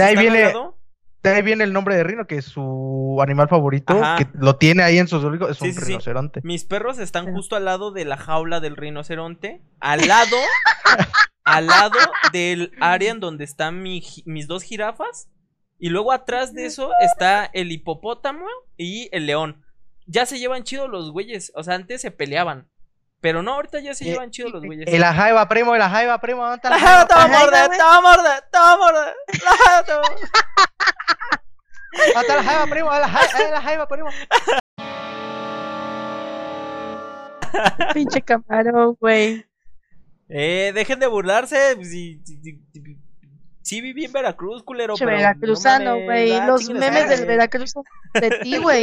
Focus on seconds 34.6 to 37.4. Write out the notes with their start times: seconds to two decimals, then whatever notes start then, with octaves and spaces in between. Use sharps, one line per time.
34.79 A3 C#4 D#4 D5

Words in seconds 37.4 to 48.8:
Pinche camarón, güey. Eh, dejen de burlarse. pues, Sí, sí, sí, viví en Veracruz, culero. Pero no veracruzano, güey. ah, Los memes del Veracruz de ti, ¿Qué güey.